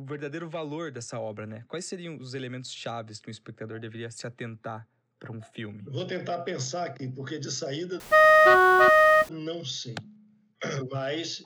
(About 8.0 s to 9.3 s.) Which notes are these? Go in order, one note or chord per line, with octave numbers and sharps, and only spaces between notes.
D#5
F#4
D#5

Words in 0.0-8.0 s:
o verdadeiro valor dessa obra, né? Quais seriam os elementos chaves que um espectador deveria se atentar para um filme? Vou tentar pensar aqui, porque de saída